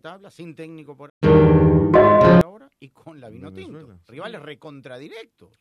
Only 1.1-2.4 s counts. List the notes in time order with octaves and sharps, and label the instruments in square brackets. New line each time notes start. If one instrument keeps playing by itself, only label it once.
[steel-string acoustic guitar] E2 G2 D#3
[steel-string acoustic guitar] G#2 [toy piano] F#4 D#5
[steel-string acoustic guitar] C#3 F3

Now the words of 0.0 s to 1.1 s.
tabla, sin técnico por